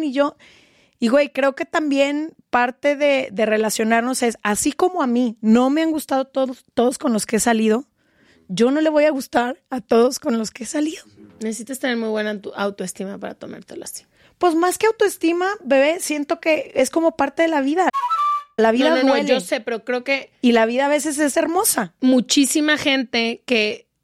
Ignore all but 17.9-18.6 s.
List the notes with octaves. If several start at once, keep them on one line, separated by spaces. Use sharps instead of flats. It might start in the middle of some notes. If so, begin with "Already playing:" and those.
C#6
B5
E6
D6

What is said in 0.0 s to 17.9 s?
Y yo, y güey, creo que también parte de, de relacionarnos es, así como a mí no me han gustado todos, todos con los que he salido, yo no le voy a gustar a todos con los que he salido. Necesitas tener muy buena autoestima para tomártelo así. Pues más que autoestima, bebé, siento que es como parte de la vida.